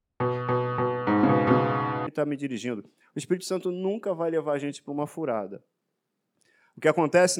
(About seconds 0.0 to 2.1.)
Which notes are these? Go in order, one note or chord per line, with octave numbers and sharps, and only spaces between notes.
B2
B2
B2
G#2
C#3
B2
B2
C#3